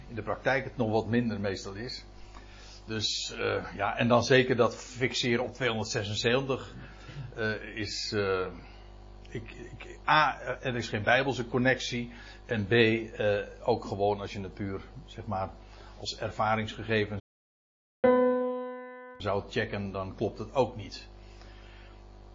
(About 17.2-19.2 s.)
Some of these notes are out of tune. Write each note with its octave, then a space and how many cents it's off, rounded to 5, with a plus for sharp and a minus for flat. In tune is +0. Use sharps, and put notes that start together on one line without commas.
B3 +25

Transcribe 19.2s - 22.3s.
zou checken, dan klopt het ook niet.